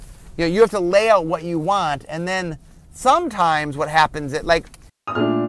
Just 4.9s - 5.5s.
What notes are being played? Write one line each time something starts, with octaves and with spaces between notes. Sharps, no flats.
D#6
A#2 A3 D4 F6